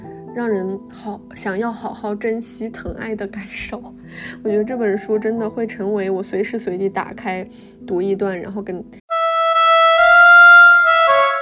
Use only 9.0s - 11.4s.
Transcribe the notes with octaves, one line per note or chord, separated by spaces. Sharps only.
E5
E5
F5
E5
C#5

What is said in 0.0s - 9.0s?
让人好想要好好珍惜疼爱的感受。我觉得这本书真的会成为我随时随地打开读一段，然后跟